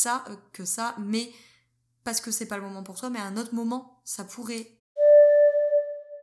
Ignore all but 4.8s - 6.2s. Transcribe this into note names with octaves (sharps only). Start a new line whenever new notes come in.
D5